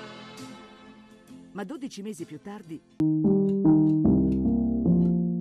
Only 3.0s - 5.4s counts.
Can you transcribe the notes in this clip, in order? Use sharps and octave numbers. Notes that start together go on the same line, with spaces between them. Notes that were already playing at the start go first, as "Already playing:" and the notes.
Already playing: D#3
G3
D#3
C2
A#3
F3